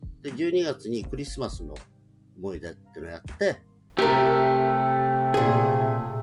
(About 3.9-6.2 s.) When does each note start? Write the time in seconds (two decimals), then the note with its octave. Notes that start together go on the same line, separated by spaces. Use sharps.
3.99 C3 A3 G4 A#4
5.34 A#2 G#4